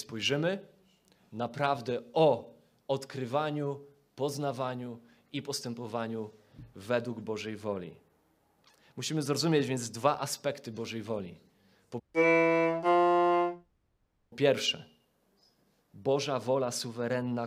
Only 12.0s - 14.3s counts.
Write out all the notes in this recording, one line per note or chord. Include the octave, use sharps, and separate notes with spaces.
E3
F3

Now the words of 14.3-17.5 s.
pierwsze, Boża wola suwerenna,